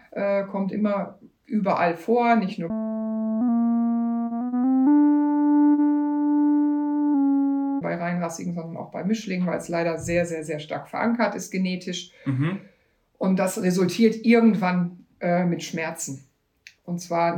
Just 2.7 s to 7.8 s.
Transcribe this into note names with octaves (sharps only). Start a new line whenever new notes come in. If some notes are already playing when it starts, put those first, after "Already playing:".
Already playing: A3
B3
A#3
A#3
B3
B3
C4
D4
D4
C#4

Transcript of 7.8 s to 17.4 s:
bei reinrassigen, sondern auch bei Mischlingen, weil es leider sehr, sehr, sehr stark verankert ist genetisch. Mhm. Und das resultiert irgendwann äh, mit Schmerzen. Und zwar